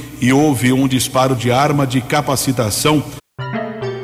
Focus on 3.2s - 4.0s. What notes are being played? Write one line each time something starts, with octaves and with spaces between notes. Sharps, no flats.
C3 D5 B5 F6 A#6
A3 A#3 G#4 A4 D#5 E5
B2 G4 G6 A6 C#7